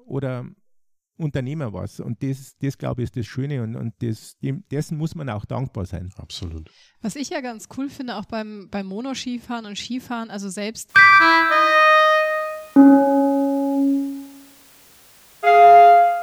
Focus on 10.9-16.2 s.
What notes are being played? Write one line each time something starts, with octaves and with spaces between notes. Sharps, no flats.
D6 G6 B6
E4
D#5
C#4
G#4 F5